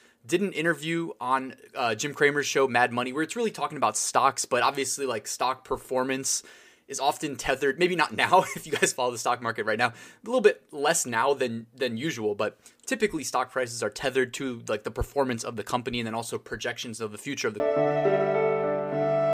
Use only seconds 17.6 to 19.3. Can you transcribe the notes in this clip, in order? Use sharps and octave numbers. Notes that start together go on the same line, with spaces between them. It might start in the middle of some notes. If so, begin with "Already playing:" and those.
Already playing: D4 A4 E5
D3
G3
A4
D4
D3 E5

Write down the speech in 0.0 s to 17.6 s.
did an interview on uh, Jim Cramer's show, Mad Money, where it's really talking about stocks, but obviously, like stock performance is often tethered maybe not now if you guys follow the stock market right now a little bit less now than than usual but typically stock prices are tethered to like the performance of the company and then also projections of the future of the